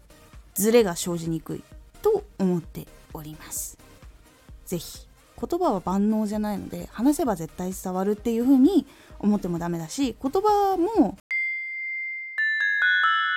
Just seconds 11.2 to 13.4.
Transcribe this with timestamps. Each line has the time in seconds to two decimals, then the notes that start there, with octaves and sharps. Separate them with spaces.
11.31 C7
12.38 A6
12.61 G#6
12.82 F#6
13.04 E6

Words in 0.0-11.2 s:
ズレが生じにくいと思っております。ぜひ言葉は万能じゃないので話せば絶対伝わるっていう風に思ってもダメだし言葉も